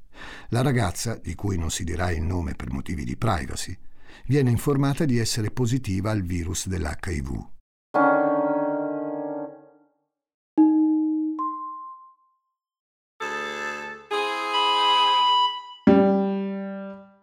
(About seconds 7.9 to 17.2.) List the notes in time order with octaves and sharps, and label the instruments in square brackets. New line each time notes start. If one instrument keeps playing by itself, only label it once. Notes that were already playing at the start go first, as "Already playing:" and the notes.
[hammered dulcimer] D3 D#3 C#4
[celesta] D#4
C6
[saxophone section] D2 G#4 A4
C4 E4 G#4
[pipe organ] B5
[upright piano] G3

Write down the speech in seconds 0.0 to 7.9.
La ragazza, di cui non si dirà il nome per motivi di privacy, viene informata di essere positiva al virus dell'HIV.